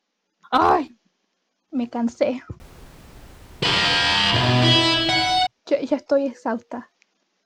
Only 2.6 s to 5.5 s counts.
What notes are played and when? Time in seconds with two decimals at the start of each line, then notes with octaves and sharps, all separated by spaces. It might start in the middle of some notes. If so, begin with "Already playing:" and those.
3.63 B4 F5
4.34 B1 B2
4.62 E4
5.09 F#5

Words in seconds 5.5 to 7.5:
Yo ya estoy exhausta.